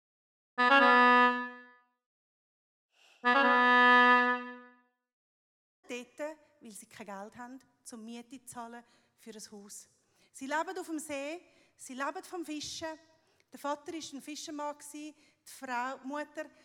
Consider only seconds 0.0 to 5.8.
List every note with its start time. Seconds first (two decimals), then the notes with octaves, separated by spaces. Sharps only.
0.59 B3
0.70 C#4
0.81 B3
3.26 B3
3.35 C#4
3.44 B3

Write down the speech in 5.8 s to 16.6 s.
dort, weil sie kein Geld haben, zum Miete zu zahlen für ein Haus. Sie leben auf dem See, sie leben vom Fischen. Der Vater war ein Fischermann, die Frau, die Mutter